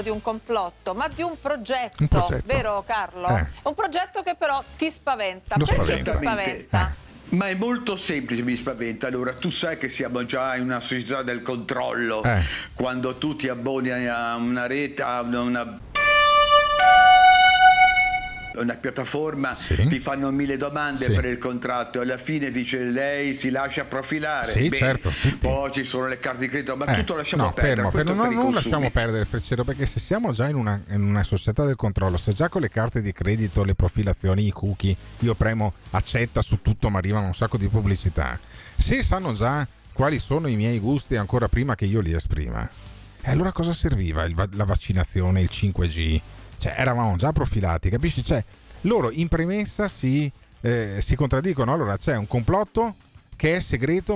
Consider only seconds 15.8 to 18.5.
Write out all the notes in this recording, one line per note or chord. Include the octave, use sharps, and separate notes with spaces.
D5
F#5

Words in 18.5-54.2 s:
una piattaforma, sì. ti fanno mille domande sì. per il contratto e alla fine dice lei si lascia profilare. Sì, Bene. certo. Poi ci sono le carte di credito, ma eh. tutto lasciamo no, perdere. Fermo, fermo. No, non lasciamo perdere Freccero perché se siamo già in una, in una società del controllo, se già con le carte di credito, le profilazioni, i cookie, io premo accetta su tutto, ma arrivano un sacco di pubblicità. Se sanno già quali sono i miei gusti ancora prima che io li esprima. E allora cosa serviva il, la vaccinazione, il 5G? Cioè, eravamo già profilati, capisci? Cioè, loro in premessa si, eh, si contraddicono. Allora c'è un complotto che è segreto,